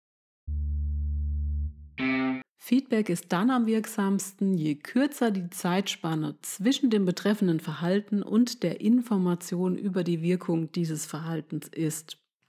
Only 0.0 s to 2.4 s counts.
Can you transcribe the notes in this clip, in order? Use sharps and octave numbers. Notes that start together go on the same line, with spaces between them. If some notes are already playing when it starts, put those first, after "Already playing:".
D2
C3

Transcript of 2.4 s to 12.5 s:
Feedback ist dann am wirksamsten, je kürzer die Zeitspanne zwischen dem betreffenden Verhalten und der Information über die Wirkung dieses Verhaltens ist.